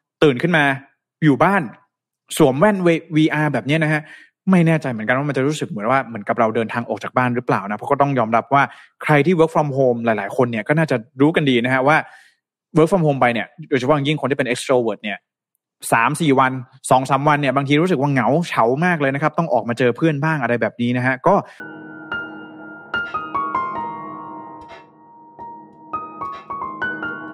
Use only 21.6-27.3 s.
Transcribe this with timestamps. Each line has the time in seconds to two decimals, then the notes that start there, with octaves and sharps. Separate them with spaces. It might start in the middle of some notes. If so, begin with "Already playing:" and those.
Already playing: F6 F#6
22.12 F6
22.94 F6
23.14 D#6
23.35 C#6
23.55 C6
23.75 A#5
25.39 A#5
25.93 D#6
26.21 C#6
26.50 C#6
26.61 C6
26.82 F#6
27.03 F6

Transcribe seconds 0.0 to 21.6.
ตื่นขึ้นมาอยู่บ้านสวมแว่น VR แบบนี้นะฮะ ไม่แน่ใจเหมือนกันว่ามันจะรู้สึกเหมือนว่าเหมือนกับเราเดินทางออกจากบ้านหรือเปล่านะเพราะก็ต้องยอมรับว่า ใครที่ work from home หลาย ๆ คนเนี่ยก็น่าจะรู้กันดีนะฮะว่า work from home ไปเนี่ยโดยเฉพาะยิ่งคนที่เป็น extrovert เนี่ย สามสี่วันสองสาวันเนี่ยบางทีรู้สึกว่าเหงาเฉามากเลยนะครับ ต้องออกมาเจอเพื่อนบ้างอะไรแบบนี้นะฮะก็